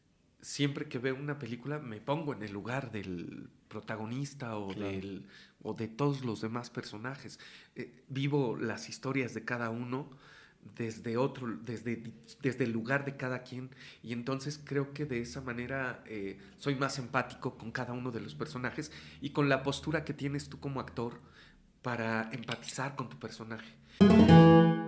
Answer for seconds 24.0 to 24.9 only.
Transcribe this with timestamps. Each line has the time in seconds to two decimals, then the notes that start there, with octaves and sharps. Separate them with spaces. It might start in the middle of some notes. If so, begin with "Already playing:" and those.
24.01 G#3
24.10 A3
24.19 D#4
24.28 E3